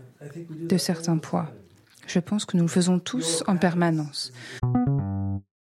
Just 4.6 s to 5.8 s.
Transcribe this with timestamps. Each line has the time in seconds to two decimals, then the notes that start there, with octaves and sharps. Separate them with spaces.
4.63 B2
4.75 B3
4.87 C#3
4.99 G2